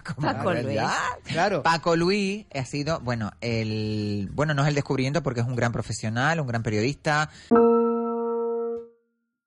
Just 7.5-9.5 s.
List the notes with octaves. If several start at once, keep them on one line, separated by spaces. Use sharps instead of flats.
A#3 E6